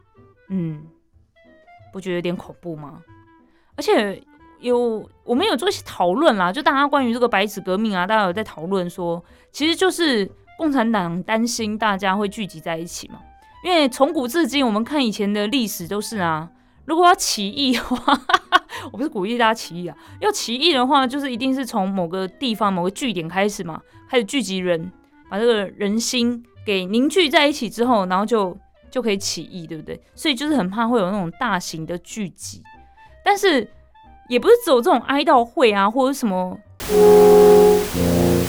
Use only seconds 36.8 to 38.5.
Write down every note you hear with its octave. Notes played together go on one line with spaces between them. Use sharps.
F#3 C4 F4 F#4 G#4
F2 A#2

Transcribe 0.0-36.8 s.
嗯，不觉得有点恐怖吗？而且有我们有做一些讨论啦，就大家关于这个白纸革命啊，大家有在讨论说，其实就是共产党担心大家会聚集在一起嘛。因为从古至今，我们看以前的历史都是啊，如果要起义的话，我不是鼓励大家起义啊，要起义的话，就是一定是从某个地方、某个据点开始嘛，开始聚集人，把这个人心给凝聚在一起之后，然后就就可以起义，对不对？所以就是很怕会有那种大型的聚集，但是也不是只有这种哀悼会啊，或者什么